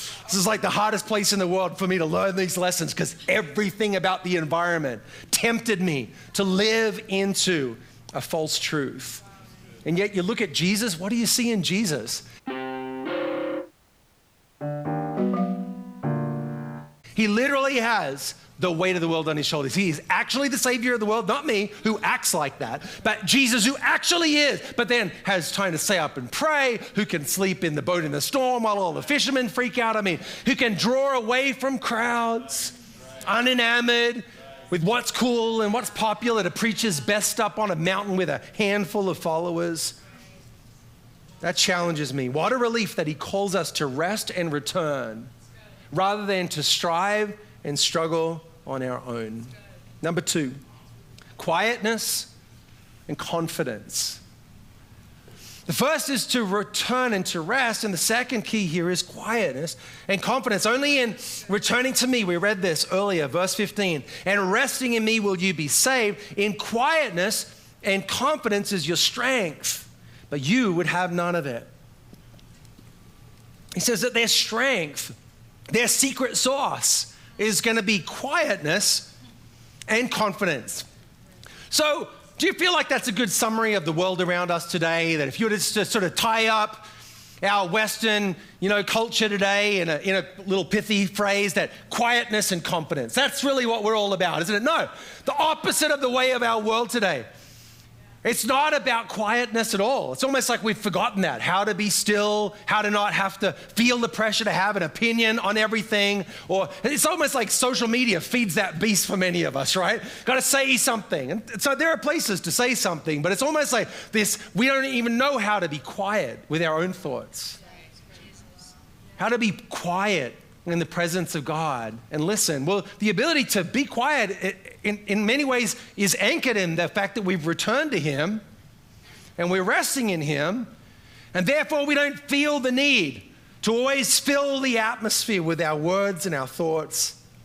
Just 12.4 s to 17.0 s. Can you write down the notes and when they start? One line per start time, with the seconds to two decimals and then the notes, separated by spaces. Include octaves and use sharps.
12.47 C4 G4
13.06 D#4 F4 C5 C#5
14.61 D3
14.85 D#2 D4
15.17 G3 B3 F#4
15.33 F#3 F5
16.03 D2 A#2